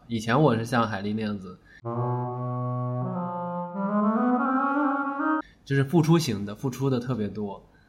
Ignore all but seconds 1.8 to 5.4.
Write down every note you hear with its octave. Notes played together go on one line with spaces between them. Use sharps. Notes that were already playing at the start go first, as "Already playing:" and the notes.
A#2
B2
B2
F#3
F3
G3
G#3
A3
B3
B3
C#4
C4
C#4
D4
C4
C#4
C#4
D#4